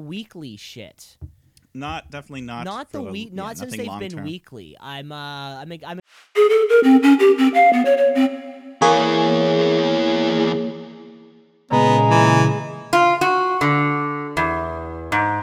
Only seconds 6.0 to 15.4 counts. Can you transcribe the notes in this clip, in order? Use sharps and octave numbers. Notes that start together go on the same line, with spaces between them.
G#4
A4
A#4
C4
C#4
G4
C4
F5
B3
C#5
C#5
C4
E2 E3 A#3 G#4 C#5
A#2 C#3 G#3 B3 A#5
E3
F4
F#4
D3
E2
G#2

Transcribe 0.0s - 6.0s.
weekly shit, not definitely not not the week, yeah, not since they've been long-term. weekly. I'm uh, I'm I'm